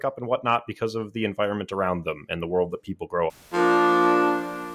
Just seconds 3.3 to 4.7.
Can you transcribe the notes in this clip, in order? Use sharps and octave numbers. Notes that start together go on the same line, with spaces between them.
F3 A#3 D4